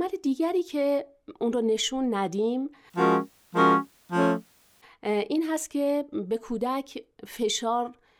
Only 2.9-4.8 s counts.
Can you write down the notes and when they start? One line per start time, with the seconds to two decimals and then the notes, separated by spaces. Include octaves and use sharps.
2.97 F3 G#3 C#4 F#4 A#4
3.55 F3 G#3 C#4 F#4 A#4
4.12 F3 A3 C#4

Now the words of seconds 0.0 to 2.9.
دیگری که اون رو نشون ندیم